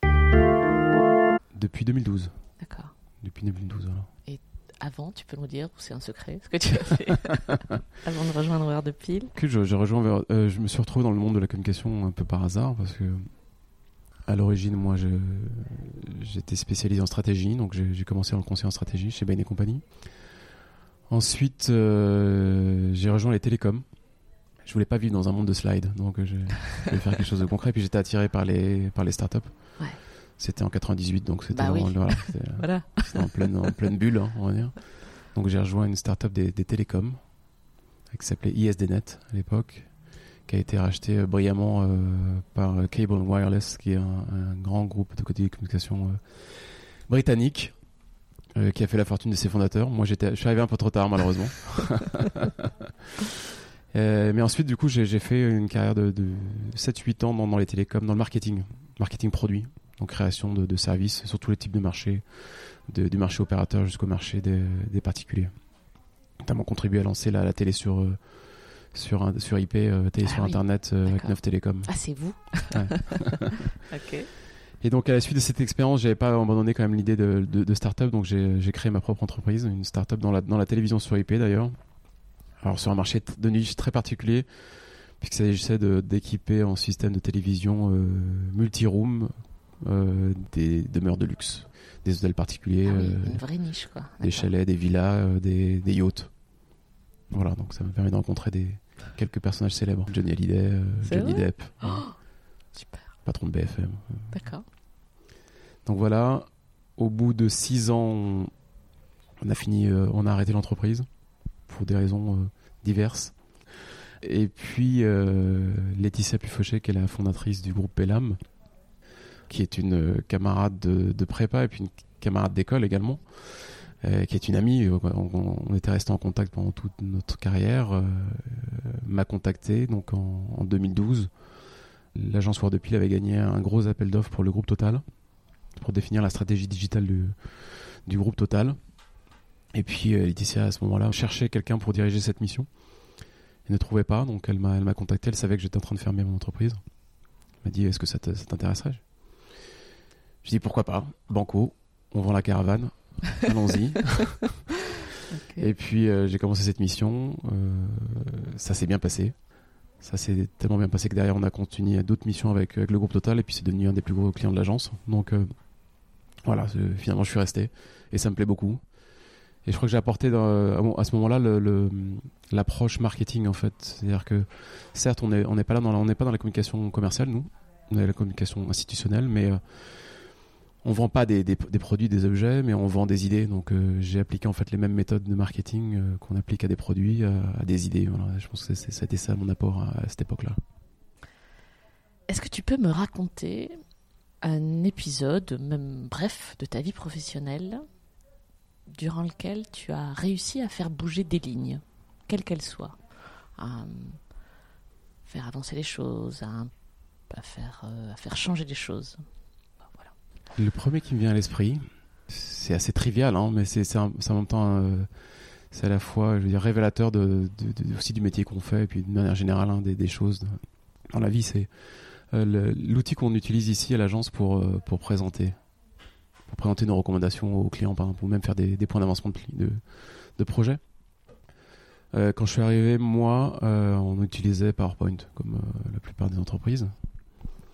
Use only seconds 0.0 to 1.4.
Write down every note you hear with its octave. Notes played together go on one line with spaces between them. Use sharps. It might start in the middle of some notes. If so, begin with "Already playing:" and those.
D2 G4
A3 F4
D#3
A3